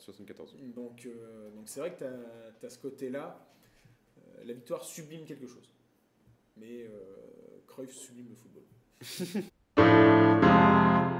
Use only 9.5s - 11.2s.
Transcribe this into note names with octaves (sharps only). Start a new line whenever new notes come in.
A2 F3 A3 D4
F2 C3 F3 G#3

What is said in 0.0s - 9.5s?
74. Donc, euh, donc c'est vrai que tu as, ce côté-là. Euh, la victoire sublime quelque chose. Mais euh, Cruyff sublime le football.